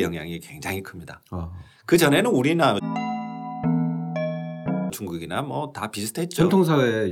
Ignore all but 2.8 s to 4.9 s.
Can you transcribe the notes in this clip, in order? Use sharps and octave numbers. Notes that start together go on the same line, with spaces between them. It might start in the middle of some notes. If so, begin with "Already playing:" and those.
Already playing: E3 A3 C4 B5
F#5
E3 B3
D#5
D#3 F#3 C4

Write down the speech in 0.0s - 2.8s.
영향이 굉장히 큽니다. 아, 그 전에는 우리나